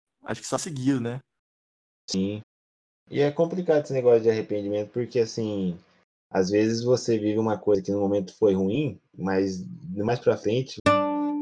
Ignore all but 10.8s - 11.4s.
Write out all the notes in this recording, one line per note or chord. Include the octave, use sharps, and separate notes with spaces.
D4